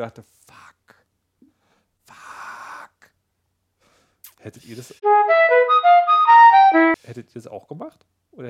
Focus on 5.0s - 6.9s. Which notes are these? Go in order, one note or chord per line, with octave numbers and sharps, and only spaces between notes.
G#4
E5
B4
D#6
F5
D#6
A#5
G5
E4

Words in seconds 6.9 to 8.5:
hättet ihr das auch gemacht? Oder